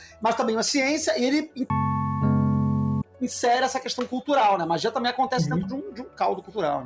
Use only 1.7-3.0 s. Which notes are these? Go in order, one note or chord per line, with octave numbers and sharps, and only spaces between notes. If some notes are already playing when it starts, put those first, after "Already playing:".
Already playing: F#2 C#3 G#3 B3 A5 C#6
F#2 C#3 G#3 B3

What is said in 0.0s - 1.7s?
mas também uma ciência, e ele